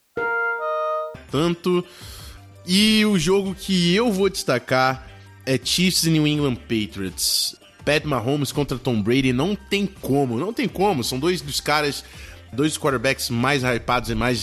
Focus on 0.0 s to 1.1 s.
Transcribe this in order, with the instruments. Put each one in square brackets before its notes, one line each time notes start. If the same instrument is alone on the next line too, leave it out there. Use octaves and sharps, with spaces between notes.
[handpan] A#4 [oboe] F5
[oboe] D#5